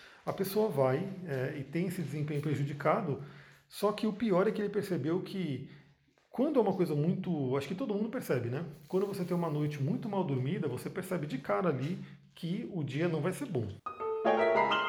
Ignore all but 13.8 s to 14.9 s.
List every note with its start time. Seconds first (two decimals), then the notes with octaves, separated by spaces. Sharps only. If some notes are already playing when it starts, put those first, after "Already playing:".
13.86 D#6
14.00 A4
14.24 A3 F4 G#4 C#5 D#5 G5
14.37 A#4 E5 B6
14.54 C#2 G#4 A#5 B5 C7
14.70 C6 D#6 F6 E7 F#7 G7